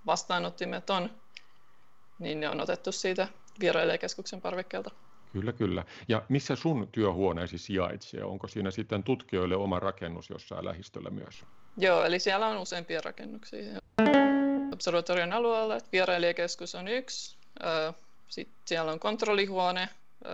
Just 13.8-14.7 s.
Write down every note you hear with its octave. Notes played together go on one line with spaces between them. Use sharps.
A3
D4
C#4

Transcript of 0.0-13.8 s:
vastaanottimet on, niin ne on otettu siitä vierailijakeskuksen parvekkeelta. Kyllä, kyllä. Ja missä sun työhuoneesi sijaitsee? Onko siinä sitten tutkijoille oma rakennus jossain lähistöllä myös? Joo, eli siellä on useampia rakennuksia.